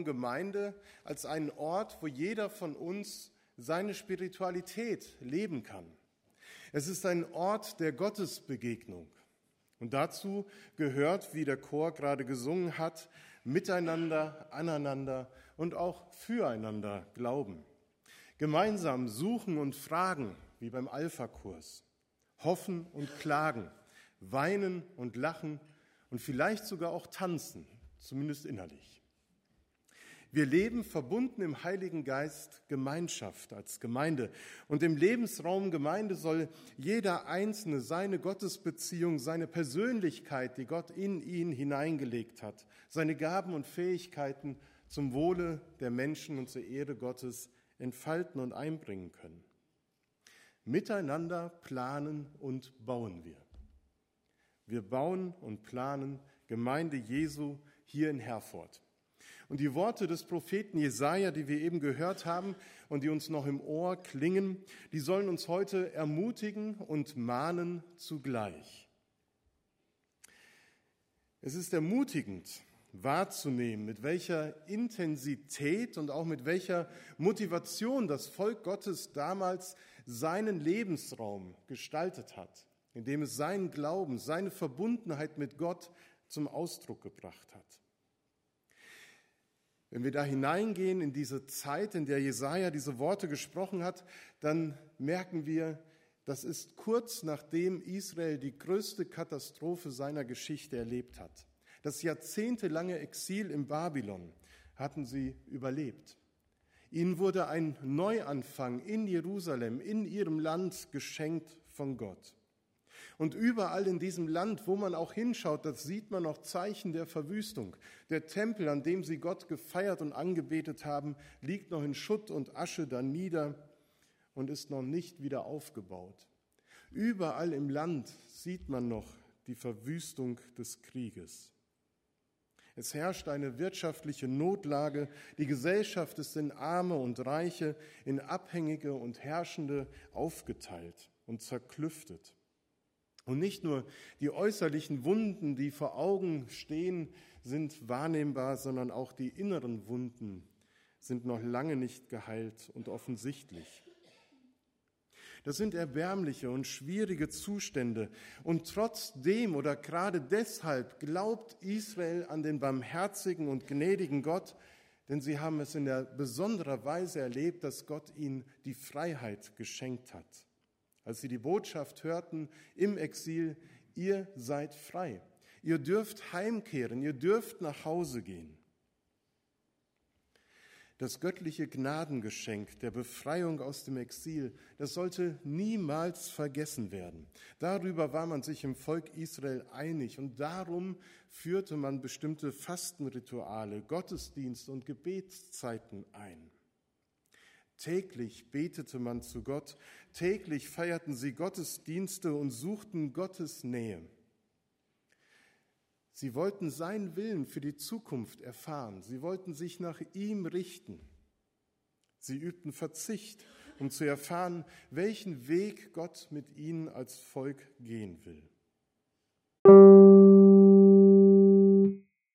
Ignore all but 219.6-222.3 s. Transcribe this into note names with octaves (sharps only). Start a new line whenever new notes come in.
G3 G4